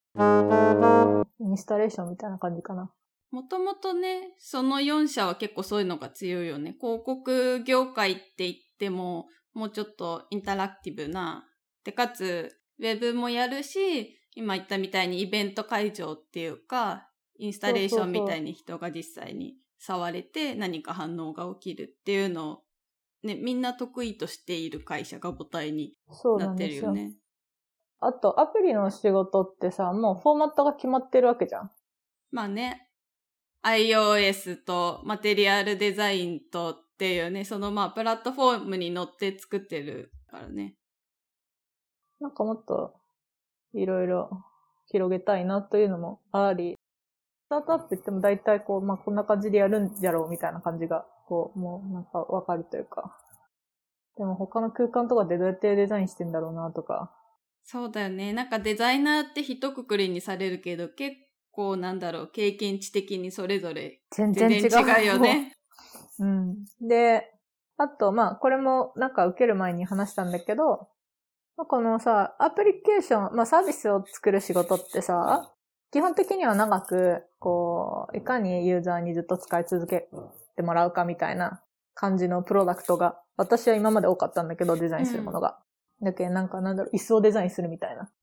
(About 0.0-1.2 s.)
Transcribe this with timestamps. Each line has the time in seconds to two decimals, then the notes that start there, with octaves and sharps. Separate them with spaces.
0.18 G#2 G#3
0.50 A3
0.81 A#3